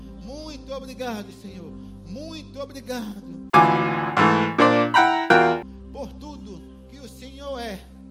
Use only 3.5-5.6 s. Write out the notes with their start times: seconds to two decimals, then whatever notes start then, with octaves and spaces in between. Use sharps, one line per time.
3.53 G#1 D2 E3 F4 G#5 D6
4.17 G#2 E3 A3
4.58 A#2 A#3 D4 C5 D5
4.94 E4 F#5 G5 A#5 B5
5.30 E2 F4 F#4 A#4 G5 F#6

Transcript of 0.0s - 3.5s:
Muito obrigado, Senhor. Muito obrigado